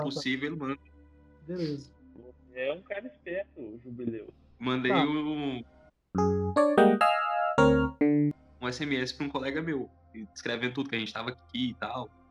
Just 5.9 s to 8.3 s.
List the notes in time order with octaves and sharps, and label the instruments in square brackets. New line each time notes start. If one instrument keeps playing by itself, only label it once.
[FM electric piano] F#2 G#4
D4 C#5 D5
G3 G#3 A#3 D#5 F#5 G5
D#5 F5 G#5 E6 F6
D2 C4 A#4 C#5 F6
D3